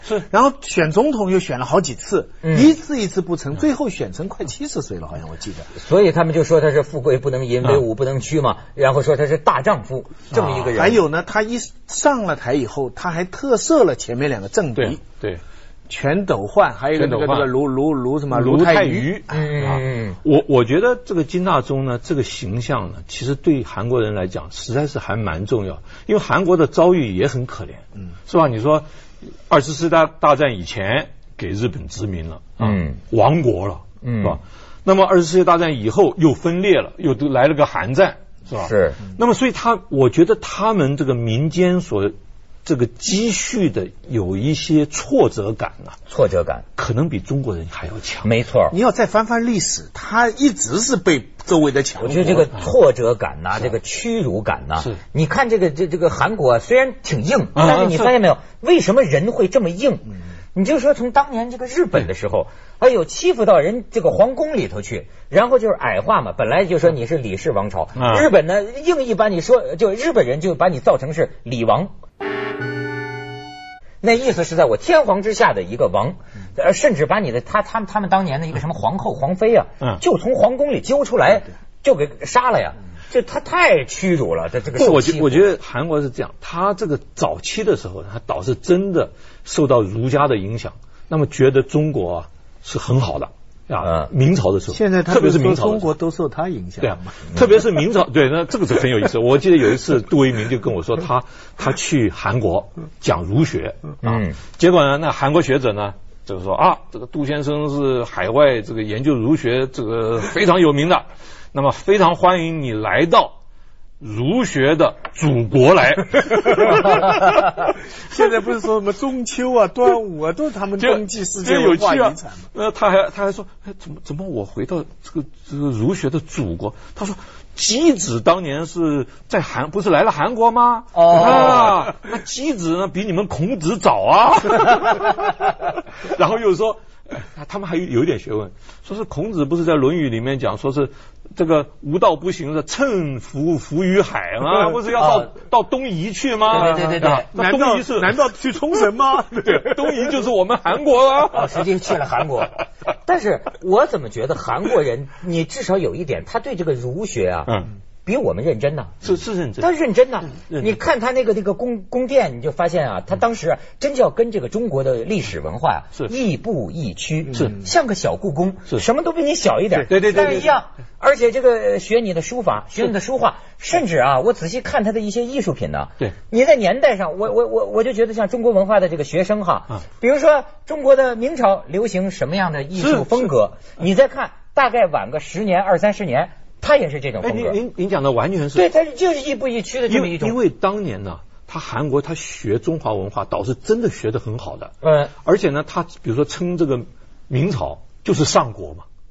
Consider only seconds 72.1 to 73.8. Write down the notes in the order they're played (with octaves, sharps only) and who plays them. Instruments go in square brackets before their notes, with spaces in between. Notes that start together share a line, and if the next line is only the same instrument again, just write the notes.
[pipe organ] B2 G#3 A3 [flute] D4 [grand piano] G4
[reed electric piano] B2 G#4 F#6 [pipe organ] F#5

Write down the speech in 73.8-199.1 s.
那意思是在我天皇之下的一个王，呃，甚至把你的他他们他们当年的一个什么皇后皇妃啊，嗯。就从皇宫里揪出来，就给杀了呀。这他太屈辱了，这这个不，我觉我觉得韩国是这样，他这个早期的时候，他倒是真的受到儒家的影响，那么觉得中国啊是很好的啊。嗯明朝的时候，现在他特别是明朝中国都受他影响对啊。，特别是明朝，对，那这个是很有意思。我记得有一次，杜维明就跟我说，他他去韩国讲儒学啊嗯，结果呢，那韩国学者呢，就是说啊，这个杜先生是海外这个研究儒学这个非常有名的，那么非常欢迎你来到。儒学的祖国来，现在不是说什么中秋啊、端午啊，都是他们登记世界文化遗产吗？！呃，他还他还说，哎，怎么怎么我回到这个这个儒学的祖国？他说，箕子当年是在韩，不是来了韩国吗？哦啊，那箕子呢比你们孔子早啊。然后又说。啊他们还有有一点学问，说是孔子不是在《论语》里面讲，说是这个无道不行的乘浮浮于海吗？不是要到啊到东夷去吗？对对对对啊那难道东夷是难道去冲绳吗？对，东夷就是我们韩国啊，啊。实际去了韩国。但是我怎么觉得韩国人，你至少有一点，他对这个儒学啊，嗯，比我们认真呐、是是认真。他。认真呐、认真。你看他那个那个宫宫殿，你就发现啊，他当时啊，真叫跟这个中国的历史文化呀、是。亦步亦趋，是。像个小故宫，是。什么都比你小一点，对对对对对但是一样。而且这个学你的书法，学你的书画，甚至啊，我仔细看他的一些艺术品呢，对。你在年代上，我我我我就觉得像中国文化的这个学生哈，啊。比如说中国的明朝流行什么样的艺术风格，你再看大概晚个十年二三十年，他也是这种哎，风格。您您您讲的完全是对，他是就是亦步亦趋的这因么一种。为因为当年呢，他韩国他学中华文化倒是真的学得很好的，嗯，而且呢，他比如说称这个明朝就是上国嘛，